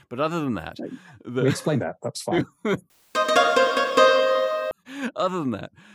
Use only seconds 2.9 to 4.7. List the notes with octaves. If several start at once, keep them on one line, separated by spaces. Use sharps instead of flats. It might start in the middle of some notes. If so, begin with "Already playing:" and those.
C5 D#5
D#5
C#5 F5
C5
C#5
C5 D#5